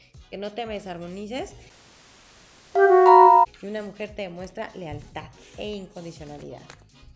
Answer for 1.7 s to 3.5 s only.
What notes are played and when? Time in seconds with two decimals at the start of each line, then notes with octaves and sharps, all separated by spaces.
2.75 G4 F5
2.89 F#4
3.06 F5 A#5 B5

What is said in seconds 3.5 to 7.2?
y una mujer te demuestra lealtad e incondicionalidad.